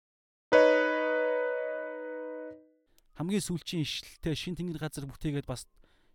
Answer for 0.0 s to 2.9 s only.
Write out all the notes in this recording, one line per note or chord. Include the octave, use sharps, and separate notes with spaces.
D#4 B4 C#5 D#5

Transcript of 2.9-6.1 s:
хамгийн сүүлчийн ишлэлтэй шин тэнгэр газар бүтээгээд бас